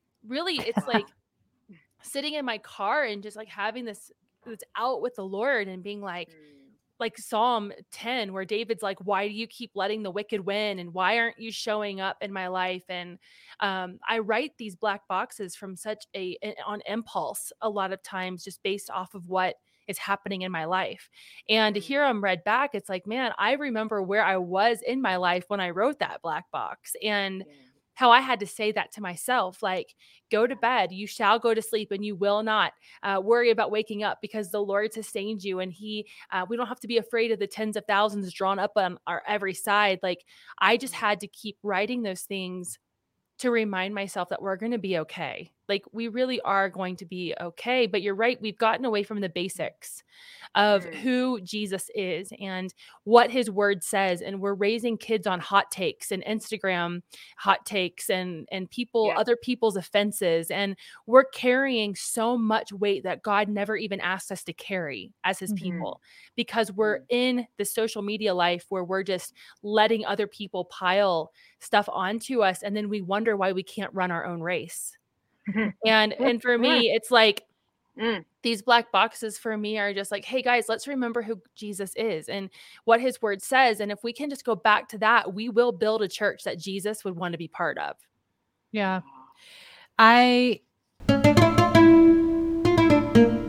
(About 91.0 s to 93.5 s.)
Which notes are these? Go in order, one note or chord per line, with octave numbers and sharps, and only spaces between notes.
C#4
D4
F4
E4
F4
E4
F4
E4
D4
A#3